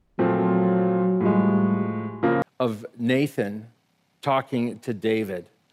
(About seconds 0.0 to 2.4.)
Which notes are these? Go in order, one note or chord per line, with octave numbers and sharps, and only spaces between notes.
A#2 F3 F#3 A3 C4
A2 F3 G3 G#3
C#3 F3 A#3